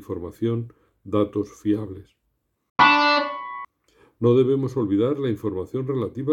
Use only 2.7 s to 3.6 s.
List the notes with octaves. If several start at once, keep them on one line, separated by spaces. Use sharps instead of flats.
D4 B5 C#6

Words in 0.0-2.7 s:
información, datos fiables.